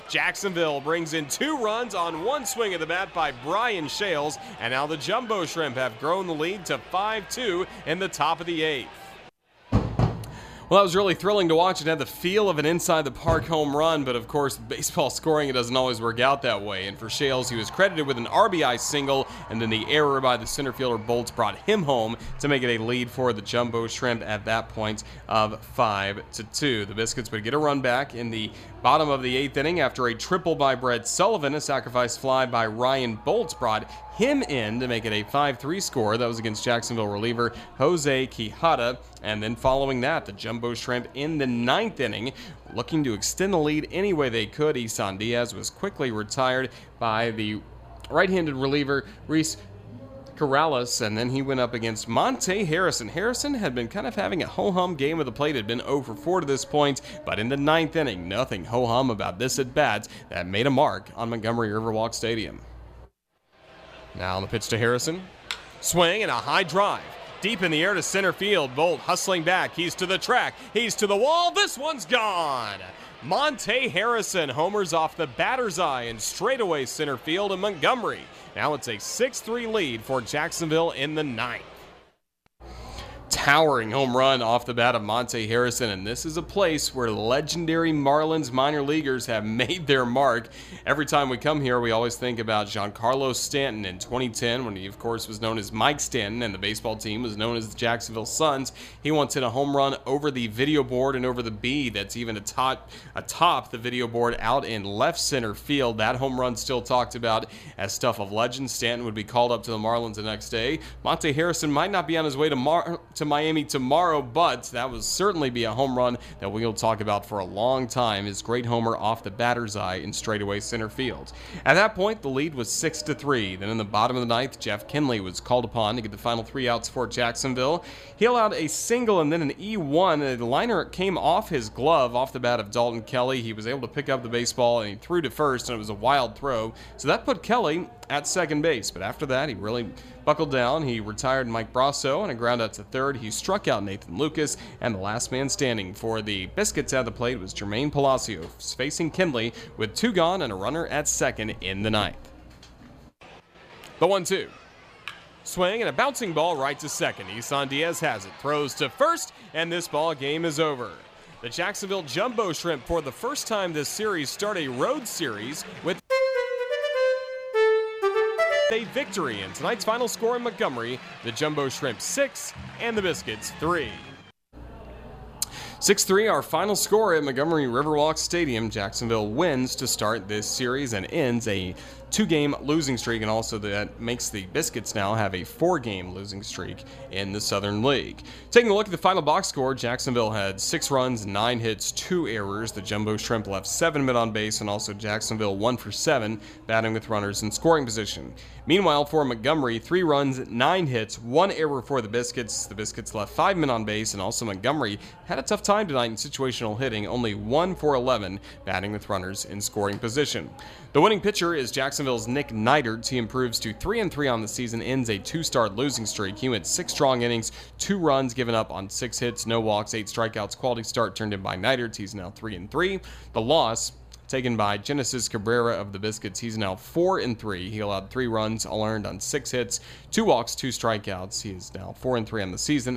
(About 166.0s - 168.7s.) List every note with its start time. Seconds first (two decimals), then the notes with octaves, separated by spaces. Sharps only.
166.10 C5
166.34 B4
166.58 B4
166.70 D5
166.82 D5
166.94 C5
167.54 A4
168.02 G4
168.14 A4
168.38 E5
168.50 D5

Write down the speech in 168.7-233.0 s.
a victory. In tonight's final score in Montgomery, the Jumbo Shrimp 6 and the Biscuits 3. 6 3, our final score at Montgomery Riverwalk Stadium. Jacksonville wins to start this series and ends a two game losing streak, and also that makes the Biscuits now have a four game losing streak in the Southern League. Taking a look at the final box score, Jacksonville had six runs, nine hits, two errors. The Jumbo Shrimp left seven men on base, and also Jacksonville one for seven, batting with runners in scoring position. Meanwhile, for Montgomery, three runs, nine hits, one error for the Biscuits. The Biscuits left five men on base, and also Montgomery had a tough time tonight in situational hitting, only one for 11, batting with runners in scoring position. The winning pitcher is Jacksonville's Nick Neidert. He improves to 3 and 3 on the season, ends a two start losing streak. He went six strong innings, two runs given up on six hits, no walks, eight strikeouts. Quality start turned in by Neidert. He's now 3 and 3. The loss taken by Genesis Cabrera of the Biscuits. He's now four and three. He allowed three runs, all earned on six hits, two walks, two strikeouts. He is now four and three on the season.